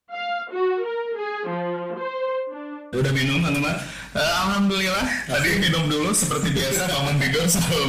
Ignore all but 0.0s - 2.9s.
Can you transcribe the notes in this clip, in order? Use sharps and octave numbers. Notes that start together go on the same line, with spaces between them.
F5
F#4
A#4
G#4
F3
C5
D4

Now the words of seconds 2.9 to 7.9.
udah minum teman-teman. Eh, Alhamdulillah tadi minum dulu seperti biasa bangun tidur selalu